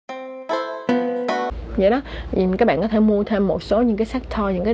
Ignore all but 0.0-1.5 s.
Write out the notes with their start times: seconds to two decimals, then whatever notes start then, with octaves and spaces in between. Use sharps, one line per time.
0.09 C4
0.49 E4 A4 C5
0.89 F3 B3
1.28 A3 D4 F#4 B4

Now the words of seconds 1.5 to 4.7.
vậy đó. Thì các bạn có thể mua thêm một số những cái sắc toy, những cái